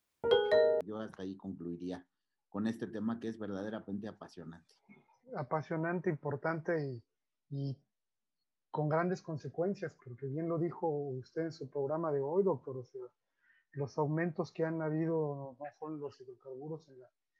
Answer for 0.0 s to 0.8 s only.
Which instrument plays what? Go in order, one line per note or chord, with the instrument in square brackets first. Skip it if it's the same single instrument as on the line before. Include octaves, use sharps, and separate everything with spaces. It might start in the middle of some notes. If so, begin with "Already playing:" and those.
[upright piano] A#4
[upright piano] G#4 [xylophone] B4
[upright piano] A#4 [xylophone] D#5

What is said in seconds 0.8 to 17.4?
Yo hasta ahí concluiría con este tema que es verdaderamente apasionante apasionante, importante y, con grandes consecuencias, porque bien lo dijo usted en su programa de hoy, doctor. O sea, los aumentos que han habido no son los hidrocarburos en, la,